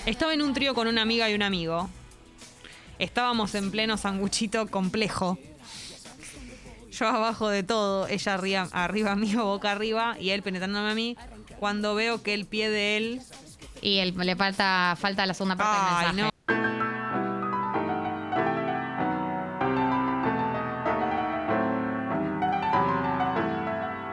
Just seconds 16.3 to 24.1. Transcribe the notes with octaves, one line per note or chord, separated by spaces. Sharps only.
B2 A3 E4 G6
G6
E6
B2 G3 B3 E4
D#6
B5
A5
G2 E3 A3 D#4 G5
F#5
F#5
F#5
C3 E3 A3 E4 E5
G5
E5
F#5
F#2 D#3 F#3 B3
C2 C3 F#3 C4 G5
A5
B5
B5
E2 B2 A3 A5
A5
D#5
D#2 D#3 A3 D#4 E5
F#5
G5
F#5
E5
A2 F#3 A3 C4 E4 E5
E2 D#3 G3 E5
F#5
G5
A5
E2 C3 F#3 B5
C6
A5
F#5
G2 E3 A3 E4
E5
F#5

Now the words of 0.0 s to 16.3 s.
Estaba en un trío con una amiga y un amigo. Estábamos en pleno sanguchito complejo. Yo abajo de todo, ella arriba, arriba mío, boca arriba, y él penetrándome a mí. Cuando veo que el pie de él Y el- le falta, falta la segunda parte Ay, del mensaje.